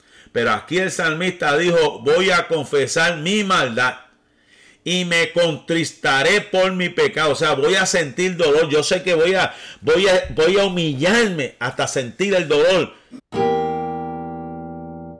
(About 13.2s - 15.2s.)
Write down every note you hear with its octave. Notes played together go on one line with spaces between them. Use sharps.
E2 A#3 G4